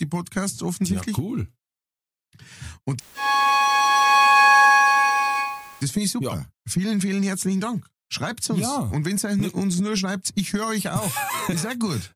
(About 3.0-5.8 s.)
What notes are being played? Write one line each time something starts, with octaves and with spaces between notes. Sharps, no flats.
G#5 C#6